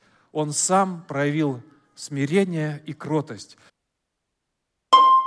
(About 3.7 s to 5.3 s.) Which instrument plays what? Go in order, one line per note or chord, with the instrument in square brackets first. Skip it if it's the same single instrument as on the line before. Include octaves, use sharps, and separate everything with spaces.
[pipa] C6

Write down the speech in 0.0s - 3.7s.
Он сам проявил смирение и кротость.